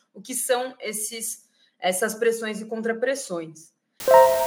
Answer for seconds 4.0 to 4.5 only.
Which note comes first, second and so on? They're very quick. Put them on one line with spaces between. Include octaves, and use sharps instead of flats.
C5 E5 A#5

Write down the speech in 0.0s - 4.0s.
o que são esses, essas pressões e contrapressões.